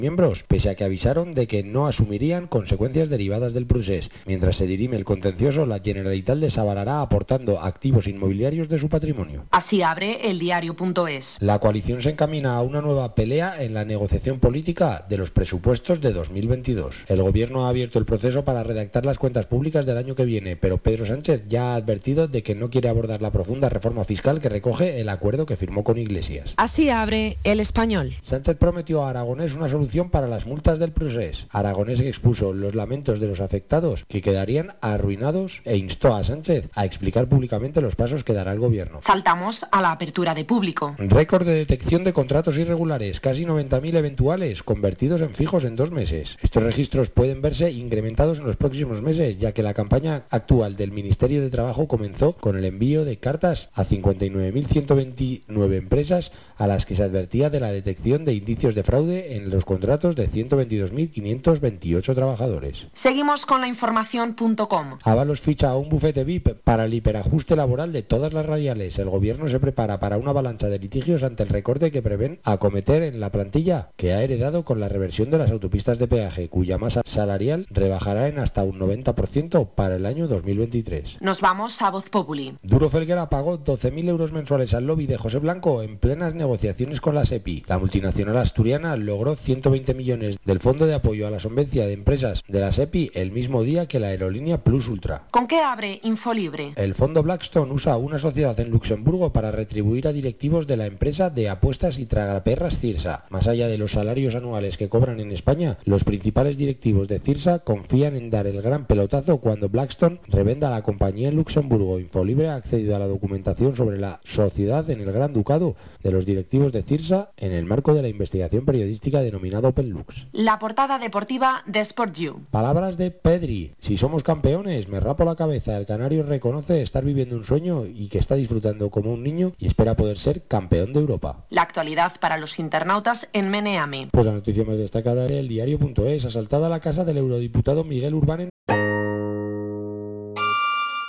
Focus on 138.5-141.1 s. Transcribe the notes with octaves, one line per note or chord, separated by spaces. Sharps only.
G#2 G#5 A#5
D6 F6